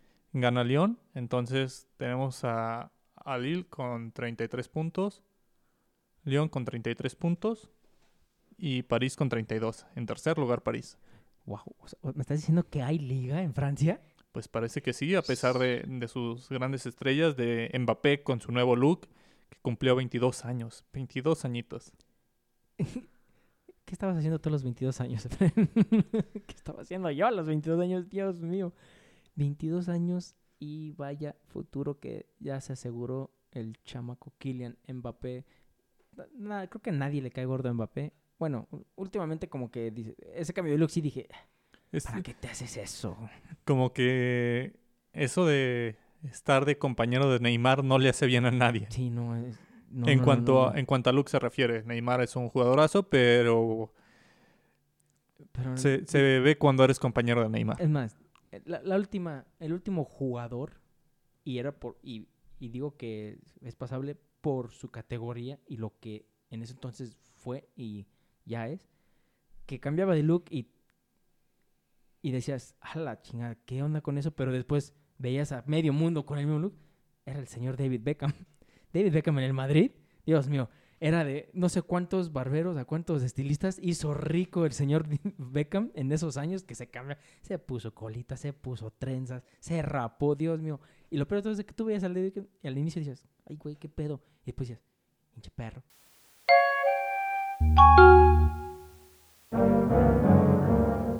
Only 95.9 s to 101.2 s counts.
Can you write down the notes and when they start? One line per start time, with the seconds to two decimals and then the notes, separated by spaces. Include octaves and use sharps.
96.49 C#5 F5
96.86 G5
97.60 D#2
97.77 G5 G#5 C#6
97.98 F#4 F6
99.52 G1 G3 A#3
99.89 G1 C#2 E3 F3 A#3 B3
100.21 F#1 G2 D3 F#3 G#3
100.64 D2 G2 G3 A#3